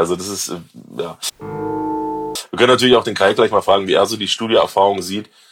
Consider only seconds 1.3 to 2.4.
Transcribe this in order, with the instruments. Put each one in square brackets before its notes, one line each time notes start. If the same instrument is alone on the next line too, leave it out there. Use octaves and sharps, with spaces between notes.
[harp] G#1 [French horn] A4